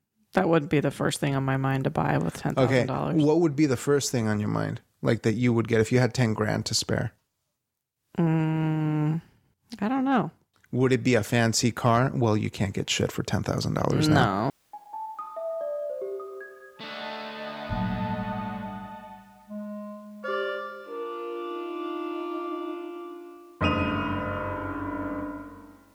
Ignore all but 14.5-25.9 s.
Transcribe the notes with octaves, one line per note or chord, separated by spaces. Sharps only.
G#5
A5
D#6
E5
D5
C5
G4
D#6
G#6
A3 D4 D#5 F#5 A5
G#1 A#2 F#3 G3
G#3
G4 C5 D5 F6
D4 F4 A#4
D#4
F#1 G2 A3 D#6 D#7 F7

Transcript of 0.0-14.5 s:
That wouldn't be the first thing on my mind to buy with ten thousand Okay. dollars. What would be the first thing on your mind, like that you would get if you had ten grand to spare? Mm, I don't know. Would it be a fancy car? Well, you can't get shit for ten thousand dollars now.